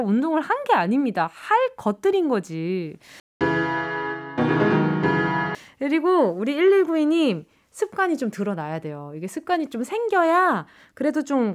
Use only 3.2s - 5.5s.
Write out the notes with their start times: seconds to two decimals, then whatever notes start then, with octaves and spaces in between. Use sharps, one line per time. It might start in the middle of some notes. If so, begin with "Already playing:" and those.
3.41 C#3 E3
4.38 B2 D#3
4.49 C#3 E3
4.60 E3 G#3
4.70 D#3 F#3
5.03 C#3 E3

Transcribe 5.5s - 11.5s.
그리고 우리 1192님 습관이 좀 드러나야 돼요. 이게 습관이 좀 생겨야 그래도 좀